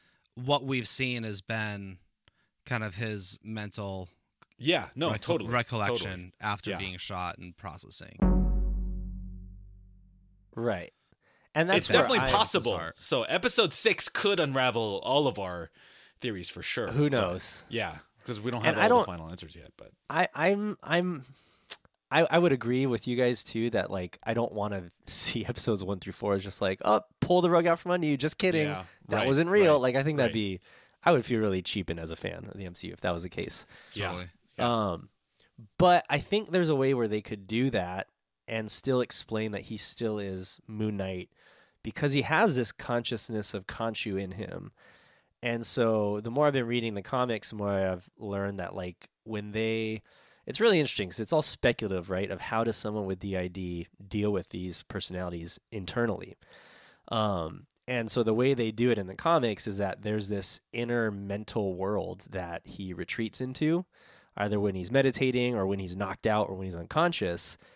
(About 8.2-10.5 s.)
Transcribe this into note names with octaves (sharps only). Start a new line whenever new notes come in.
G1 F#3